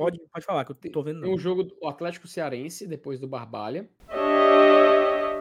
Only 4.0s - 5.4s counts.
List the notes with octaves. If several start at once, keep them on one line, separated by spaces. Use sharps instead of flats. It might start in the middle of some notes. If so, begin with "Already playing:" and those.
D4 G4 C#5 D#5 E5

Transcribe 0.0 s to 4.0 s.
pode, pode falar, que eu tô vendo. Tem o um jogo do Atlético Cearense, depois do Barbalha.